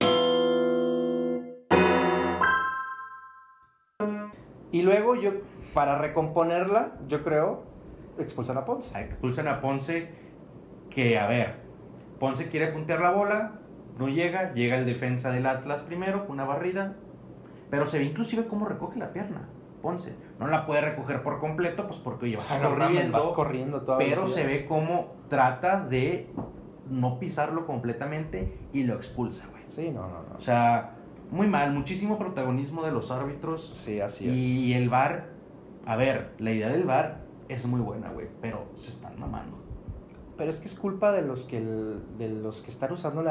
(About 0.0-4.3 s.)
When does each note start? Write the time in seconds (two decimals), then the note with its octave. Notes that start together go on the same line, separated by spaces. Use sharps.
0.01 E2 F4
1.71 F2 F#3 B4 D#7
2.41 C6 E6 G6
4.00 G#3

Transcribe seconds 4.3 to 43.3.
Y luego yo, para recomponerla, yo creo, expulsan a Ponce. Expulsan a Ponce, que a ver, Ponce quiere puntear la bola, no llega, llega el defensa del Atlas primero, una barrida, pero se ve inclusive cómo recoge la pierna, Ponce. No la puede recoger por completo, pues porque oye, vas corriendo, vas corriendo toda pero velocidad. se ve cómo trata de no pisarlo completamente y lo expulsa, güey. Sí, no, no, no. O sea, muy mal, muchísimo protagonismo de los árbitros. Sí, así es. Y el VAR, a ver, la idea del VAR es muy buena, güey, pero se están mamando. Pero es que es culpa de los que el- de los que están usando la